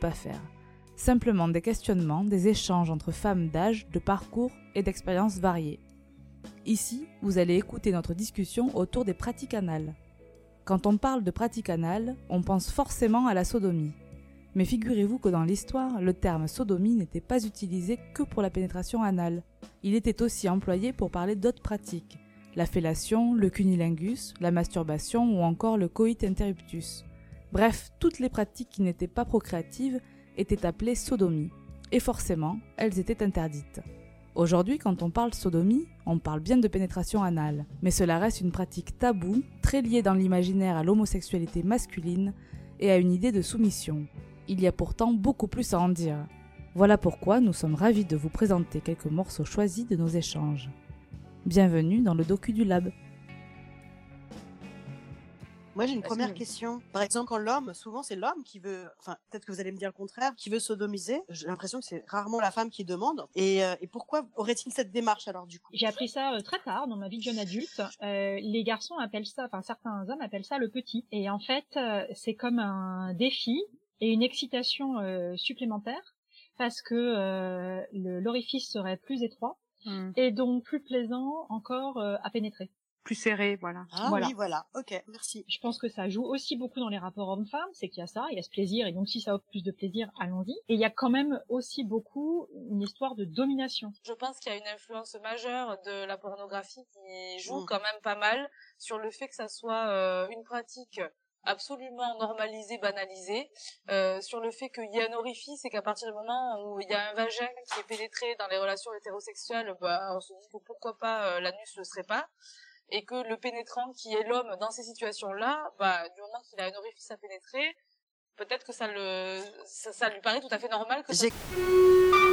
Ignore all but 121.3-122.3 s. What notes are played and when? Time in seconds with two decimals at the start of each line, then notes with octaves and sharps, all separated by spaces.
121.54 F#4
122.13 D6